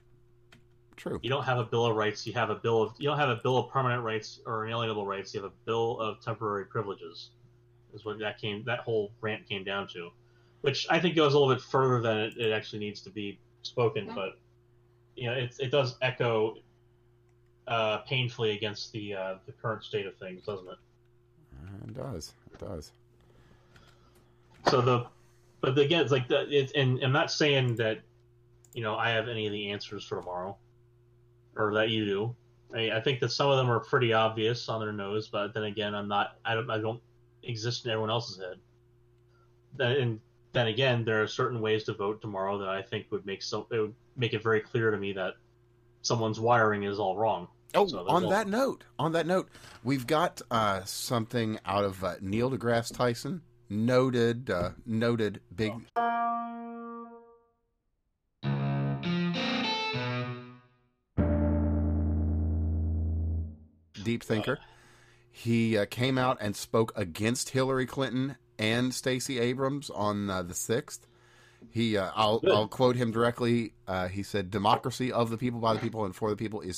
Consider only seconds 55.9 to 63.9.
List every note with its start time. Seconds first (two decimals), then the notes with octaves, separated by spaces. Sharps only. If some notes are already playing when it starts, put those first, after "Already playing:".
55.96 A#3
58.44 C#2
59.05 F3
59.35 A#3 C4
59.64 A4
59.94 B2
61.18 E2 A3 C#4 D4